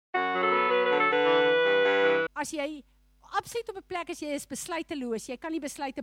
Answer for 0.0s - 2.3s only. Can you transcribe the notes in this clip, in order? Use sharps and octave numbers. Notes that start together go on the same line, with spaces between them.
F#2 F#4
F#3
A4
B3
F#3 B4
B4
D3
A4
D3 B4
E3
E3
G2
G2
E3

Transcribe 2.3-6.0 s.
as jy absoluut op 'n plek is jy is besluiteloos, jy kan nie besluite